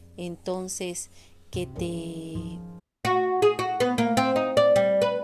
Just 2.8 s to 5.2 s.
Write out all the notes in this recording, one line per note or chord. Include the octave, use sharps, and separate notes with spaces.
F#4
G#4
F#4
B3
A#3
C4
D#4
D5
G3
B4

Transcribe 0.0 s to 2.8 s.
entonces que te